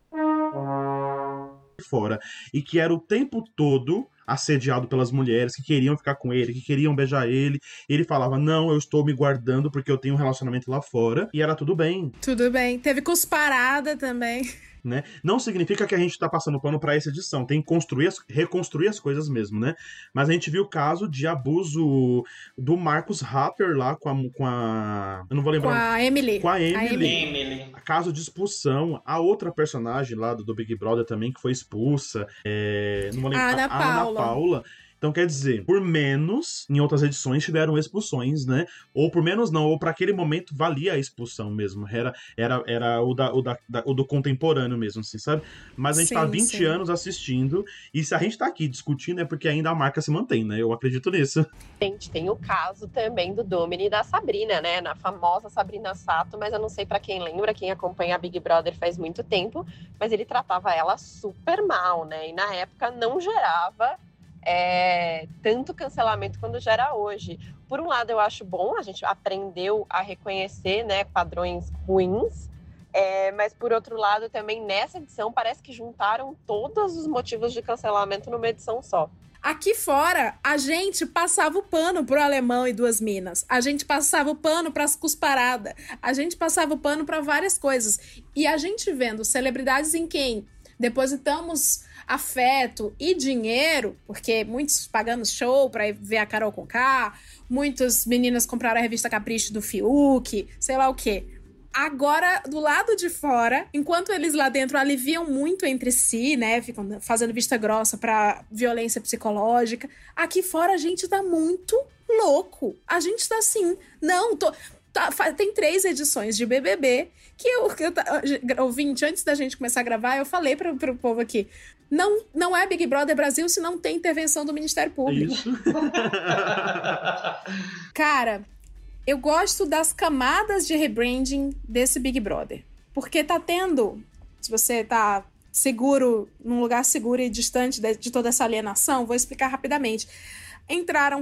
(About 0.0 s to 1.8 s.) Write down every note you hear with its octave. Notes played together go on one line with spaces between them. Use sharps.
D#4
C#3